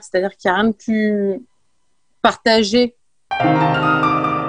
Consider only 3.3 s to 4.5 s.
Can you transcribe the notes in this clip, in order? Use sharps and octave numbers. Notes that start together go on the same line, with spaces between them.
G5
C3 D#3 F5
A#5
A5
F6
D#6
D6
D6